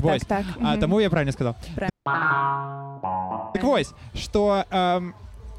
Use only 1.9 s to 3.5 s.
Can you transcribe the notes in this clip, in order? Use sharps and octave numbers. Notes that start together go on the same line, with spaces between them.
C#3
E3
D#3
C#3
F#2
A2